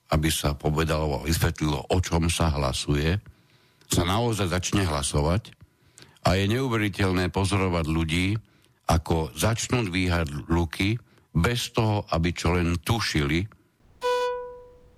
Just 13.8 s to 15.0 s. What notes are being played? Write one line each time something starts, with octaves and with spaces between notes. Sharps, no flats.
B4